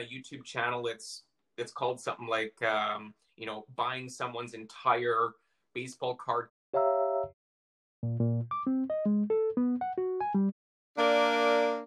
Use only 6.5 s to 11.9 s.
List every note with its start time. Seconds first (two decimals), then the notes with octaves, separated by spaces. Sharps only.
6.74 G4 C#5 E5 F5 A#5 E6
8.03 A#2
8.20 A#2
8.51 D6
8.67 C4
8.90 D#5
9.06 G#3
9.30 A4
9.57 B3
9.81 F#5
9.98 F#4
10.21 G#5
10.34 G3
10.98 A#3 D4 A#4 D5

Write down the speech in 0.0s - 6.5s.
YouTube channel, it's it's called something like um, you know buying someone's entire baseball card